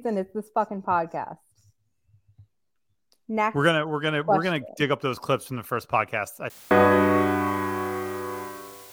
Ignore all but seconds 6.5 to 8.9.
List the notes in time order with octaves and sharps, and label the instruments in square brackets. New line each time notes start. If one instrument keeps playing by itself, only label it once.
[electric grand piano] G2 D4 F#4 B4 D#5 G#6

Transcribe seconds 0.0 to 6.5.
and it's this fucking podcast. Next we're gonna we're gonna question. we're gonna dig up those clips from the first podcast, I